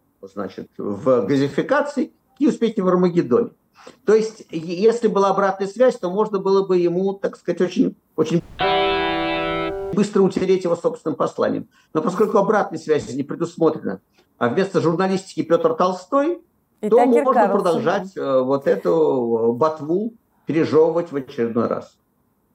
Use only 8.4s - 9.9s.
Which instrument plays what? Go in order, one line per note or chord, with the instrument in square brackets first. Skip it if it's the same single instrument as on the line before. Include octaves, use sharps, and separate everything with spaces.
[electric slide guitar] E3 E4 [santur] G3 F#5